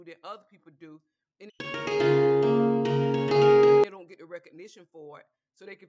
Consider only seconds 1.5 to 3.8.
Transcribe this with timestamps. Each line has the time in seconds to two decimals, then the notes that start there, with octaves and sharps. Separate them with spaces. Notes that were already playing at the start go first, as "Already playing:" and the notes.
Already playing: D#5
1.60 C#5
1.74 A#4
1.87 G#4
2.00 C#3 F4
2.42 A#3
2.85 C#3 A#4
3.14 C#5
3.28 C#3 G#4
3.42 A#4
3.63 G#4